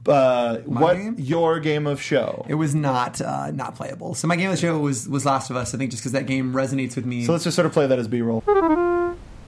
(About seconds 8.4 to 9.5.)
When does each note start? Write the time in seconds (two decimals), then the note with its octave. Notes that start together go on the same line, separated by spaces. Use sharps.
8.48 G#4
8.55 G4
8.62 E4
8.69 D#4
8.75 F4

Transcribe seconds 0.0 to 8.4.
Uh, what game? your game of show? It was not uh, not playable. So my game of the show was was Last of Us. I think just because that game resonates with me. So let's just sort of play that as B roll.